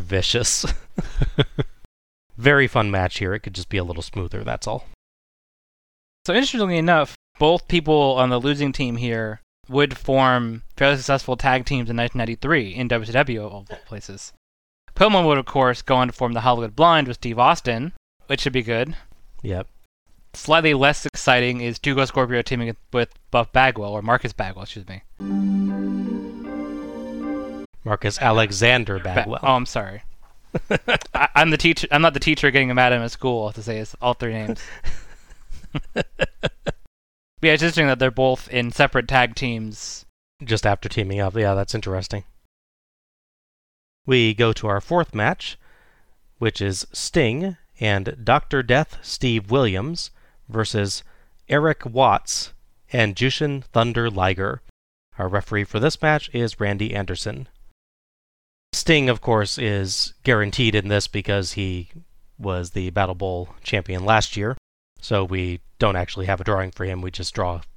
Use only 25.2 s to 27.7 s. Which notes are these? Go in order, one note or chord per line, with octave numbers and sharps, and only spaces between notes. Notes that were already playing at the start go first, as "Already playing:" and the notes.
Already playing: G3 B3 D4 G4
G3
B3 D4 G4
A#3
D4 G4 C5
A#3
D4 G4 C5